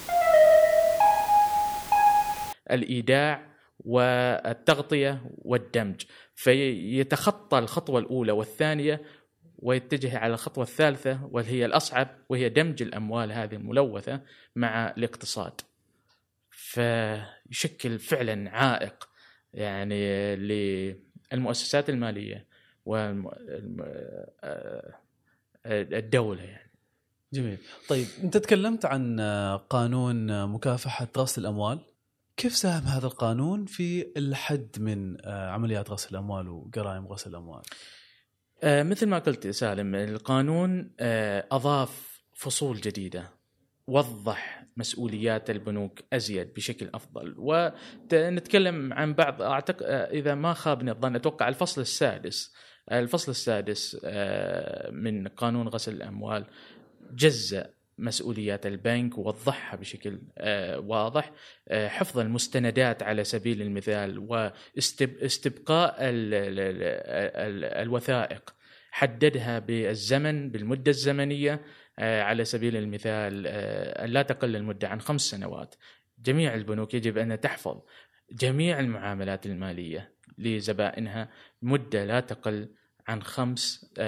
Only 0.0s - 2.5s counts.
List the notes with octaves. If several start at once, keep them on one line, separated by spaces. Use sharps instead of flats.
F5
E5
D#5
E5
G#5
G#5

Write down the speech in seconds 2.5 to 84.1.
الإيداع والتغطية والدمج فيتخطى الخطوة الأولى والثانية ويتجه على الخطوة الثالثة وهي الأصعب وهي دمج الأموال هذه الملوثة مع الاقتصاد. فيشكل فعلا عائق يعني للمؤسسات المالية والدولة يعني. جميل. طيب انت تكلمت عن قانون مكافحة غسل الأموال. كيف ساهم هذا القانون في الحد من عمليات غسل الأموال وجرائم غسل الأموال؟ آه مثل ما قلت سالم القانون آه أضاف فصول جديدة وضح مسؤوليات البنوك أزيد بشكل أفضل. ونتكلم عن بعض اعتقد آه، إذا ما خابني الظن أتوقع الفصل السادس الفصل السادس من قانون غسل الأموال. جزأ مسؤوليات البنك ووضحها بشكل آه، واضح. آه، حفظ المستندات على سبيل المثال واستبقاء الوثائق. حددها بالزمن بالمدة الزمنية آه، على سبيل المثال لا تقل المدة عن خمس سنوات. جميع البنوك يجب أن تحفظ جميع المعاملات المالية لزبائنها مدة لا تقل عن خمس